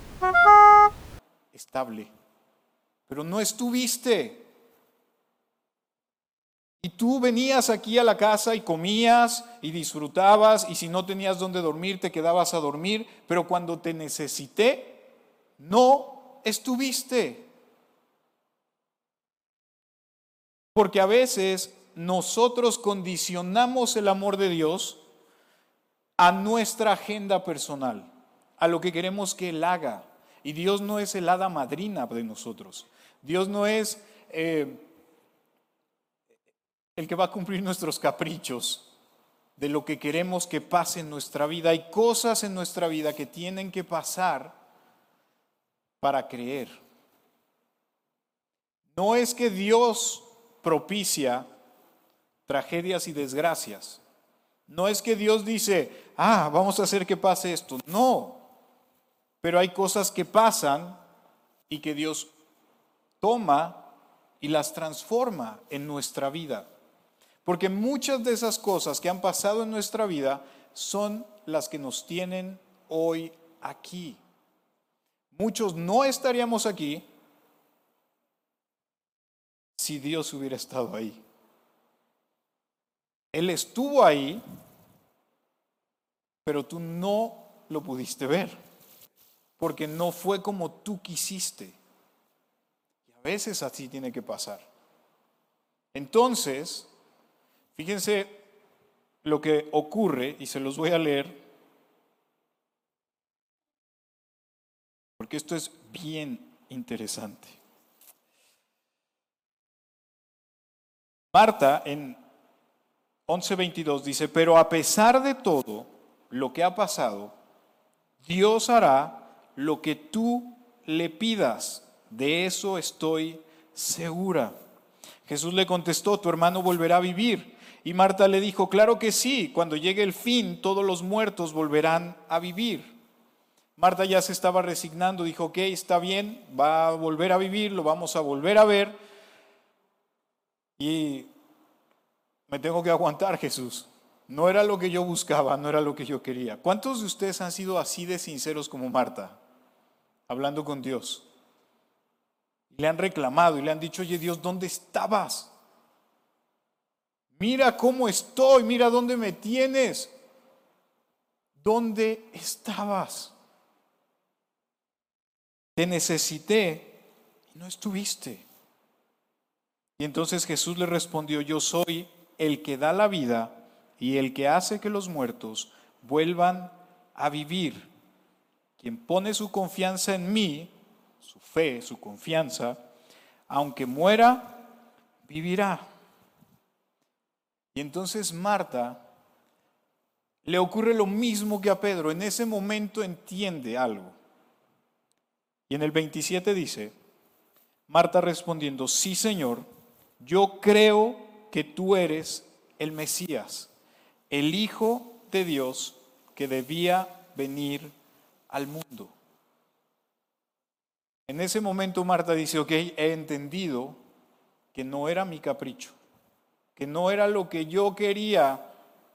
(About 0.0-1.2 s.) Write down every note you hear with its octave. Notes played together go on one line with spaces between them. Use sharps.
F#4
F5
G#4